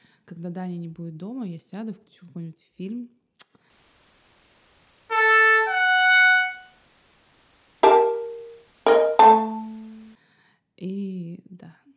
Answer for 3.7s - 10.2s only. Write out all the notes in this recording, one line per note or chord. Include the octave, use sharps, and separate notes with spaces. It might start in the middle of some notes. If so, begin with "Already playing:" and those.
A4
F#5
G4 A#4 A5
A#4 D#5
A3 A5